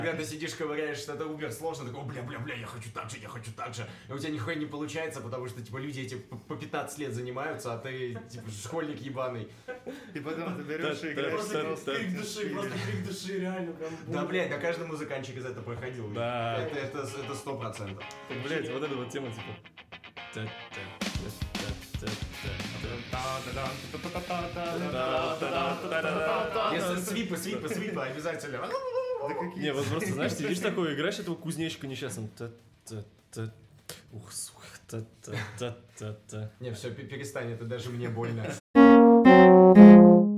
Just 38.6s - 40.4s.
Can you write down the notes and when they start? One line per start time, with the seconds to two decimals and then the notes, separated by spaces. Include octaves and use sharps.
38.76 A#3 C#4
39.25 F#3 C4
39.75 F3 G#3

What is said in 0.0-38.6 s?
Когда ты сидишь, ковыряешь что-то убер сложно, такой, бля-бля-бля, я хочу так же, я хочу так же. И у тебя нихуя не получается, потому что, типа, люди эти по 15 лет занимаются, а ты, типа, школьник ебаный. И потом ты берешь и играешь. Просто крик души, просто крик души, реально. Да, блядь, да каждый музыкантчик из этого проходил. Да. Это сто процентов. Блядь, вот эта вот тема, типа... Если свипы, свипы, свипы, обязательно. Да какие? Не, вот просто, знаешь, сидишь такой, играешь этого кузнечика несчастным. Ух, сука, та-та-та-та-та. Не, все, перестань, это даже мне больно.